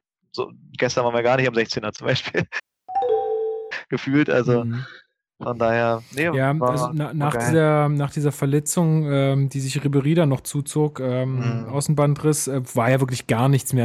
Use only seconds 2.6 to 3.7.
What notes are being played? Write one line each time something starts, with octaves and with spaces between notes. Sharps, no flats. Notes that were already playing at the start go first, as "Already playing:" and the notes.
F#5
G5
B4
A4